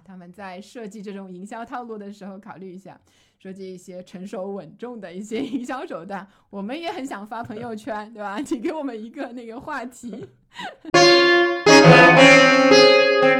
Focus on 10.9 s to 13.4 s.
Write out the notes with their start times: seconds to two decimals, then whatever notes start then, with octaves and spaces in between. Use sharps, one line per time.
10.94 F4 C#5
11.66 C#4 D#4 G#4
11.84 E3 F3 B3
12.16 C4 C#4
12.71 G#4
13.22 C4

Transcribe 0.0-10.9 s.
他们在设计这种营销套路的时候，考虑一下，设计一些成熟稳重的一些营销手段。我们也很想发朋友圈， 对吧？请给我们一个那个话题。